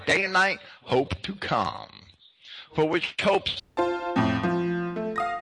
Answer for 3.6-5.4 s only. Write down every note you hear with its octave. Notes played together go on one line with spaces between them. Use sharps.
F4 C5 A5
F2 A2
F3
A3
F5 D#6 A#6